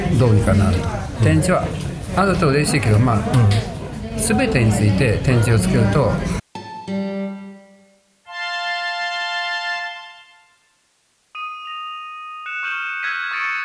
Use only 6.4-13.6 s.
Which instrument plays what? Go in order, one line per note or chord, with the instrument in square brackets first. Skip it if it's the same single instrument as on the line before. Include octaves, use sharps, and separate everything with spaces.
[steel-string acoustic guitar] A5
G3
[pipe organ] F5 A5 C6
[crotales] D#6 D#7
A#6 F7
F#6 C#7 E7
C#6 F6 G6 D#7 E7 F#7
E6 F#6 G#6 A#6 B6 D#7
C#6 D#6 G#6 A6 C#7 D7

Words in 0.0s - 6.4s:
どうにかなると。展示はあると嬉しいけど、まあ全てについて展示をつけると